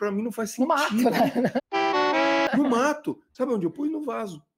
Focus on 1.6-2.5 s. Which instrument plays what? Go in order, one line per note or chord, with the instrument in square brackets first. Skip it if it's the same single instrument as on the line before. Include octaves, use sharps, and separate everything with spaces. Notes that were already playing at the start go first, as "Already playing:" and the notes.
[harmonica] E4 G4
D4 F#4
C#4 E4